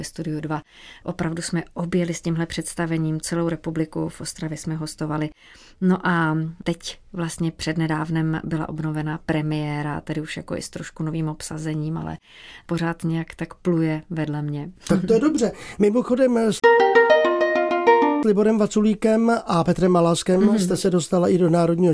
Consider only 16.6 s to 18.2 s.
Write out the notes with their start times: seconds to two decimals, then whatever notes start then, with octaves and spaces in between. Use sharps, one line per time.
16.64 A#4
16.80 G4
16.95 A#4
17.10 D#5
17.25 F4
17.41 D#5
17.55 F4
17.71 F4
17.87 A#4
18.02 D4